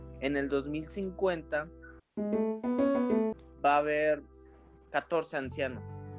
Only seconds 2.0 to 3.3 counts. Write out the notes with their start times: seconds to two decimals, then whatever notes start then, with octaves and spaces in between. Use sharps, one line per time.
2.17 G#3
2.33 A3
2.63 B3
2.78 C#4
2.95 B3
3.10 A3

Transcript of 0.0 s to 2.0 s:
en el 2050